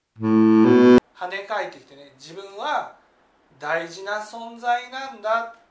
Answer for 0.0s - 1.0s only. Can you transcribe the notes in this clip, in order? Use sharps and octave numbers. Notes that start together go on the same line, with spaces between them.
A2
B2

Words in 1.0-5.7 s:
跳ね返ってきてね自分は大事な存在なんだ